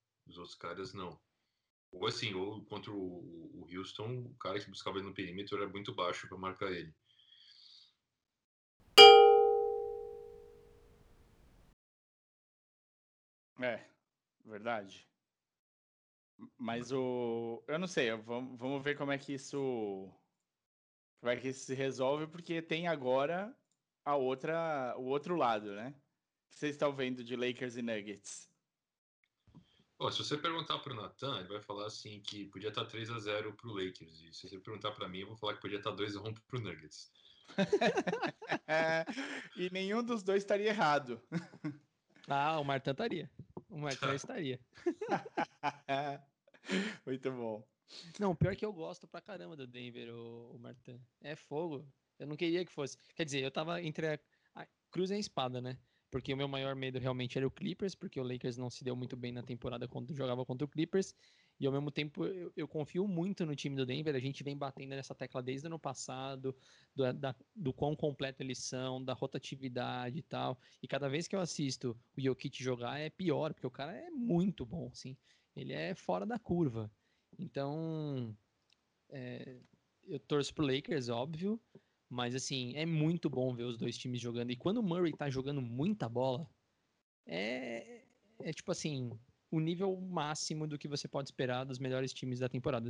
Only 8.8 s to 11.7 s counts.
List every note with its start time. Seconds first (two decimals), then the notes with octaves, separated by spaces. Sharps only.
8.98 G#4 A#4 G5